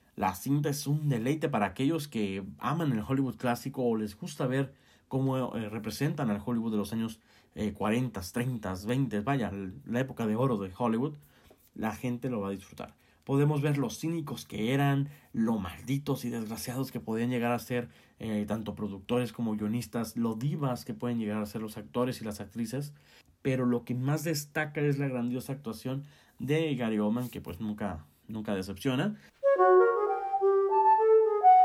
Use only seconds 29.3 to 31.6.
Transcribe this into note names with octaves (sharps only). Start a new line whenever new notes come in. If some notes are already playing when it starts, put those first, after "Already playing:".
C#5
F#4
A#4
G#4
G5
G4
A5
A5
A4
G#4
F#5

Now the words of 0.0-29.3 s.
La cinta es un deleite para aquellos que aman el Hollywood clásico o les gusta ver cómo eh, representan al Hollywood de los años 40, 30, 20, vaya, la época de oro de Hollywood, la gente lo va a disfrutar. Podemos ver los cínicos que eran, lo malditos y desgraciados que podían llegar a ser eh, tanto productores como guionistas, lo divas que pueden llegar a ser los actores y las actrices, pero lo que más destaca es la grandiosa actuación de Gary Oldman, que pues nunca nunca decepciona.